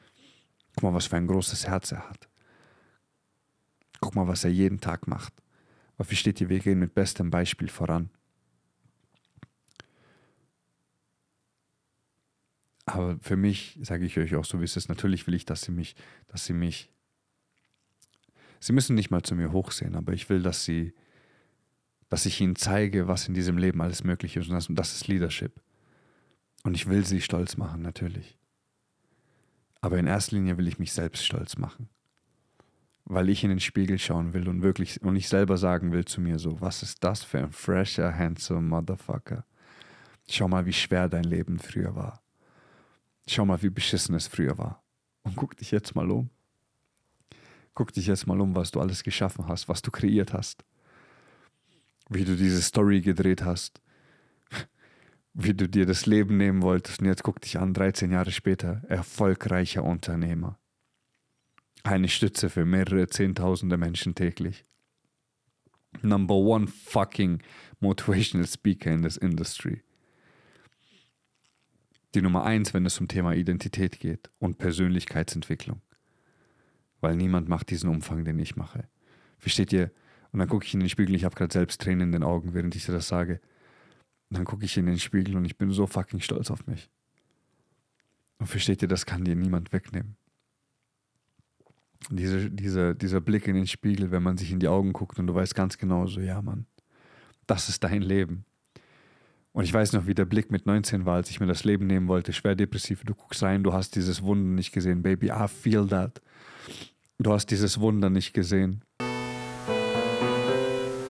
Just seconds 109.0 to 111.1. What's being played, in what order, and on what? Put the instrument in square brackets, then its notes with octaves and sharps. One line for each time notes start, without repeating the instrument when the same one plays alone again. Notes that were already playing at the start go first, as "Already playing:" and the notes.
Already playing: [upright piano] B2 B3 [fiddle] A4
[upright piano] A2 A3 [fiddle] B4
[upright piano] A#2 A#3
B2 B3
C3 C4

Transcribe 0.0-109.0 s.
Guck mal, was für ein großes Herz er hat. Guck mal, was er jeden Tag macht. Aber versteht ihr, wir gehen mit bestem Beispiel voran. Aber für mich, sage ich euch auch so, wie es ist, natürlich will ich, dass sie mich, dass sie mich, sie müssen nicht mal zu mir hochsehen, aber ich will, dass sie, dass ich ihnen zeige, was in diesem Leben alles möglich ist. Und das, und das ist Leadership. Und ich will sie stolz machen, natürlich. Aber in erster Linie will ich mich selbst stolz machen. Weil ich in den Spiegel schauen will und wirklich und ich selber sagen will zu mir so, was ist das für ein fresher, handsome Motherfucker? Schau mal, wie schwer dein Leben früher war. Schau mal, wie beschissen es früher war. Und guck dich jetzt mal um. Guck dich jetzt mal um, was du alles geschaffen hast, was du kreiert hast wie du diese Story gedreht hast, wie du dir das Leben nehmen wolltest. Und jetzt guck dich an, 13 Jahre später, erfolgreicher Unternehmer. Eine Stütze für mehrere Zehntausende Menschen täglich. Number one fucking motivational speaker in this industry. Die Nummer eins, wenn es um Thema Identität geht und Persönlichkeitsentwicklung. Weil niemand macht diesen Umfang, den ich mache. Versteht ihr? Und dann gucke ich in den Spiegel, ich habe gerade selbst Tränen in den Augen, während ich dir das sage. Und dann gucke ich in den Spiegel und ich bin so fucking stolz auf mich. Und versteht ihr, das kann dir niemand wegnehmen. Diese, diese, dieser Blick in den Spiegel, wenn man sich in die Augen guckt und du weißt ganz genau so, ja Mann, das ist dein Leben. Und ich weiß noch, wie der Blick mit 19 war, als ich mir das Leben nehmen wollte, schwer depressiv. Du guckst rein, du hast dieses Wunder nicht gesehen, Baby, I feel that. Du hast dieses Wunder nicht gesehen